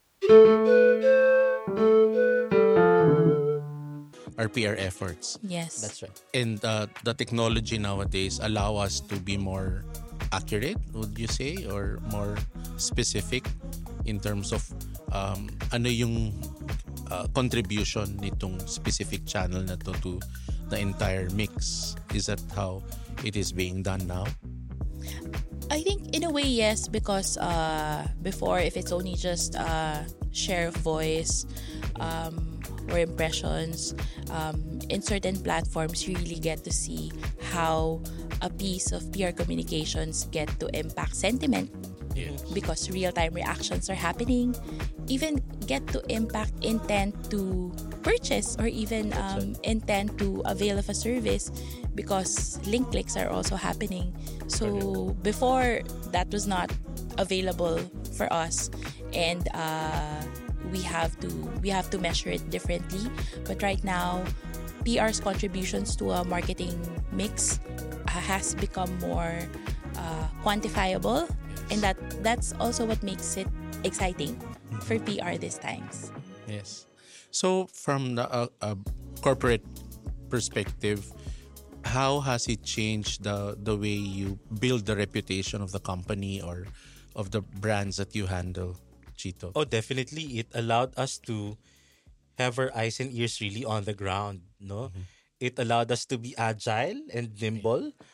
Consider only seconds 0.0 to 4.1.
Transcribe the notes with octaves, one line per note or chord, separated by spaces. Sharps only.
G4
A3 A4
A3
B4
C5
G3
A3 A4
B4
G3 A4
F3
E3
D3
E3
D3